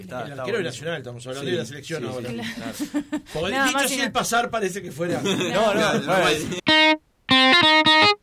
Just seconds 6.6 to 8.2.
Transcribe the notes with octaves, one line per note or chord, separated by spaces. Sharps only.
D#4
C4
F4
D#4
D#4
G#4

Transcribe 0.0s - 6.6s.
está- El arquero. Nacional, estamos hablando Sí, de la selección sí, ahora. sí. Claro. Porque Nada dicho más así y el no- pasar parece que fuera. No, no, Claro, bueno, no, el, sí.